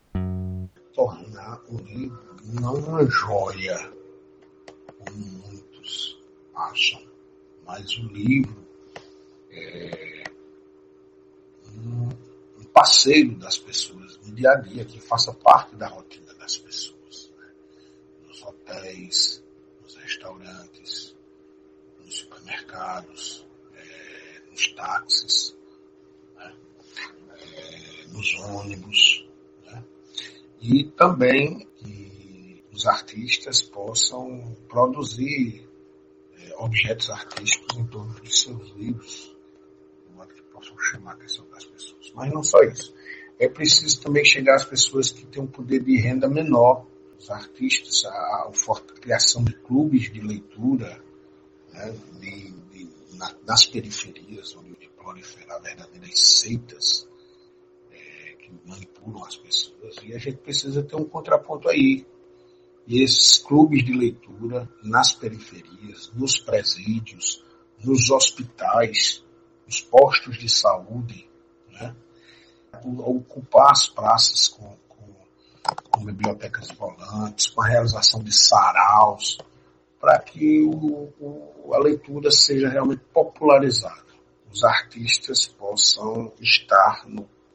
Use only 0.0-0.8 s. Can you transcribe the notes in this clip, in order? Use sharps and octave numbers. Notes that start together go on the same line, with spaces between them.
F#2